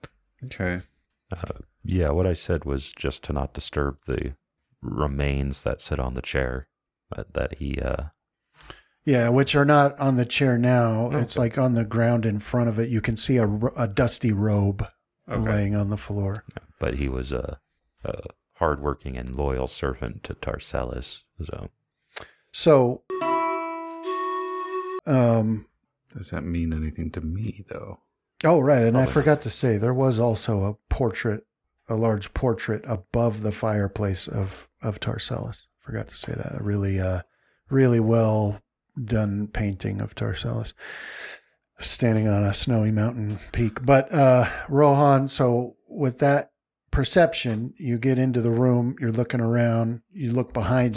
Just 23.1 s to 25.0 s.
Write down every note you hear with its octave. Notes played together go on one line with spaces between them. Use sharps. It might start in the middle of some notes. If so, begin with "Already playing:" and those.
Already playing: F#4
E4
F#4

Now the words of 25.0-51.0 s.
um, Does that mean anything to me, though? oh, right. And I forgot to say, there was also a portrait, a large portrait above the fireplace of, of Tarcellus. Forgot to say that. A really, uh, really well done painting of Tarcellus standing on a snowy mountain peak. But, uh, Rohan, so with that perception, you get into the room, you're looking around, you look behind